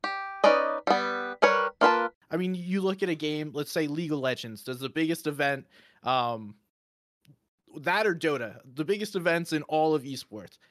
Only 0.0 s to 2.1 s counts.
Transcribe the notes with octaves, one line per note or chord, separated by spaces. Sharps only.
G4
C#4 D#4 B4 D5 D#5
G3 B3
G3 A#4 B4 C#5
A#3 F4 B4 A5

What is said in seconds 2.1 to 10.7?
I mean, you look at a game, let's say League of Legends does the biggest event um that or Dota, the biggest events in all of esports.